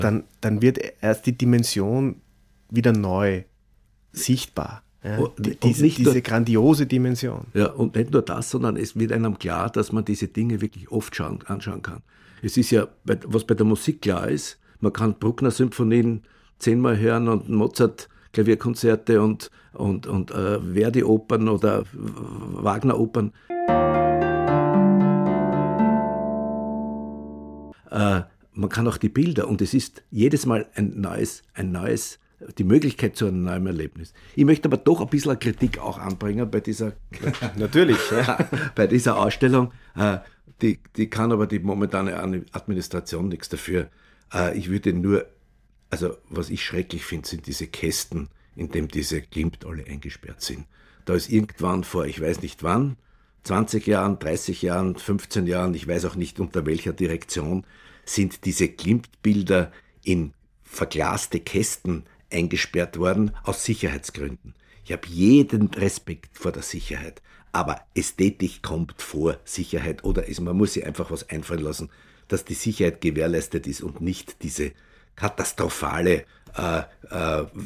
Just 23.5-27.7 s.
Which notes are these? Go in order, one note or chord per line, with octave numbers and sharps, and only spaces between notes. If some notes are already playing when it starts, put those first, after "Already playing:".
Already playing: F4
D#2
F4
G4
D3
G3
D3
D2
D3
A3